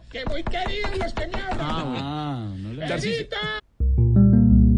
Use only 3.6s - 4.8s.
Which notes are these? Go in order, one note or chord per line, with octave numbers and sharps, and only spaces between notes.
C2
A#2
G3
A#3
C2